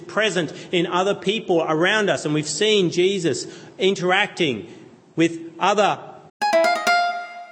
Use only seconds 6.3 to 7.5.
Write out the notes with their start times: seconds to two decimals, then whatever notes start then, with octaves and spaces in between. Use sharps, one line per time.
6.42 G#5
6.53 E4
6.64 F5
6.75 D#5
6.87 F5